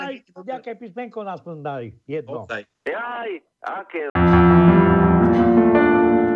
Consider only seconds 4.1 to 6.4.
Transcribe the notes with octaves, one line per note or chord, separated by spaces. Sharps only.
F2
F2
E3
G3
F2
F2
A#2
A#2
A3
D4 D5
A#2
A#2